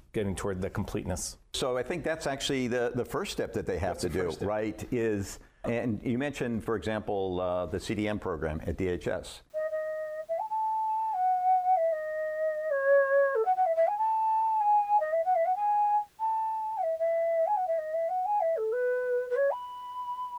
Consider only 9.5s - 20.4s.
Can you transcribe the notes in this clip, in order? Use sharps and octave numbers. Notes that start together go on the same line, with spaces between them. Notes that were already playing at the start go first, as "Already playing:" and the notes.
D#5
D#5
E5
A5
A5
F#5
E5
D#5
C#5
A4
F#5
F#5
E5
E5
G#5
A5
G#5
D#5
E5
F#5
E5
F#5
G#5
A5
F#5
E5
E5
G#5
F#5
E5
D#5
E5
F#5
G#5
E5
A4
B4
B4
C#5
B5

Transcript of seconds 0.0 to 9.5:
getting toward the completeness? So I think that's actually the, the first step that they have that's to do, right? Is and you mentioned, for example, uh, the CDM program at DHS.